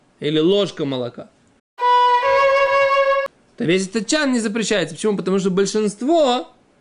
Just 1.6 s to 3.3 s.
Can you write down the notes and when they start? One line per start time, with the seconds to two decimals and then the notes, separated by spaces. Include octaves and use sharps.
1.81 B4
2.25 C#5
2.69 C#5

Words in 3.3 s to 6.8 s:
то весь этот чан не запрещается. Почему? Потому что большинство